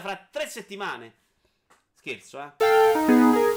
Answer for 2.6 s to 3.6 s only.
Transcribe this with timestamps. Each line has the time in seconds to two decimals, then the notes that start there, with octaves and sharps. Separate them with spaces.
2.61 A4 F5 G5
2.95 D#4
3.08 B3 D#4 G#4
3.33 G#4 A#4